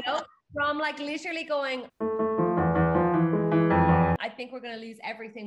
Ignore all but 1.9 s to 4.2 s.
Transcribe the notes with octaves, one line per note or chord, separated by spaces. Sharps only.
A3
A3
F3
E2
E2
F3
E3
G#3
E3
F2
E2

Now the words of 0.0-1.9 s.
know from like literally going